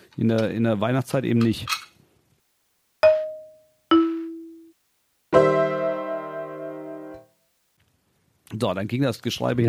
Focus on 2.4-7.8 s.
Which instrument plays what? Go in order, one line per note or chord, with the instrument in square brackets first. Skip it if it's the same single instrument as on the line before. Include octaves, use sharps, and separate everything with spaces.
[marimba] D#5
E4
[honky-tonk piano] D#3 G3 C5 E5